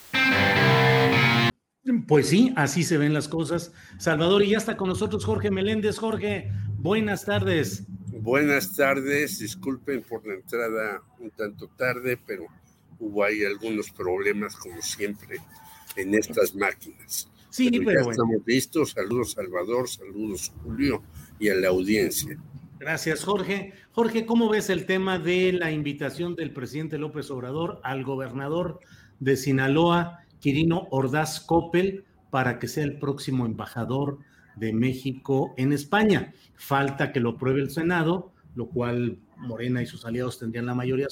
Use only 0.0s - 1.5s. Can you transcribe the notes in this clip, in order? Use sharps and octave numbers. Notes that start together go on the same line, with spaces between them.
C4
G2
C2
A#2